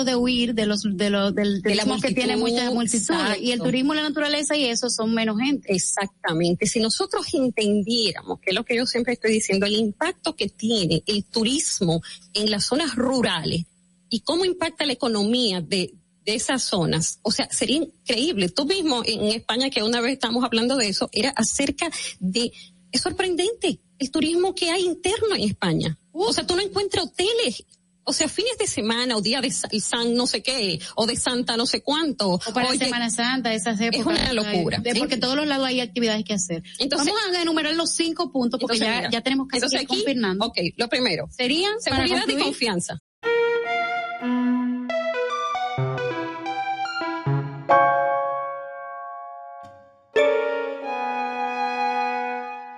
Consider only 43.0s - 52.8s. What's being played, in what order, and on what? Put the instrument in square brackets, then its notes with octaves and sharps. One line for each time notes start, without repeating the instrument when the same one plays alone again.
[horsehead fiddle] A#4
F5
B3
[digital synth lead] E5
B4
D6
F#5
C3
B4
E4
G5
F6
E4
C#3
[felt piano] C#5 F5 G#5 C#6 G6
[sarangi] C#4 [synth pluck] A4 C#5 D5 [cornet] A#4
[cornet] B3 [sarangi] G#5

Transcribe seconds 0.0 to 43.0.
de huir de los de los del De turismo que tiene mucha multitud exacto. y el turismo y la naturaleza y eso son menos gente. Exactamente. Si nosotros entendiéramos, que es lo que yo siempre estoy diciendo, el impacto que tiene el turismo en las zonas rurales y cómo impacta la economía de, de esas zonas, o sea, sería increíble. Tú mismo en España, que una vez estamos hablando de eso, era acerca de, es sorprendente el turismo que hay interno en España. O sea, tú no encuentras hoteles. O sea, fines de semana o día de Sa- San no sé qué, o de Santa no sé cuánto. O para Oye, Semana Santa, esas épocas. una locura. De- porque todos los lados hay actividades que hacer. Entonces- Vamos a enumerar los cinco puntos porque Entonces, ya, mira, ya tenemos que aquí, confirmando. Ok, lo primero. Serían Seguridad y confianza.